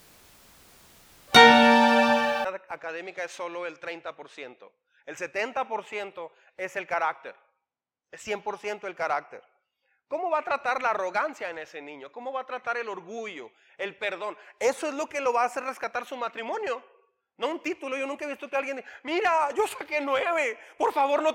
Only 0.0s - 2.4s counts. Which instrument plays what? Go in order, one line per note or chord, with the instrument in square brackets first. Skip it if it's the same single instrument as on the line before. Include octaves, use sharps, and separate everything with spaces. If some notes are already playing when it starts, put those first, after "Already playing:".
[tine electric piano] A#3 A#5 [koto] A#4 F#5 [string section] D5 G5 A5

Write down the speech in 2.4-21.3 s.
académica es solo el 30%. El 70% es el carácter, es 100% el carácter. ¿Cómo va a tratar la arrogancia en ese niño? ¿Cómo va a tratar el orgullo, el perdón? Eso es lo que lo va a hacer rescatar su matrimonio. No un título, yo nunca he visto que alguien diga, mira, yo saqué nueve, por favor no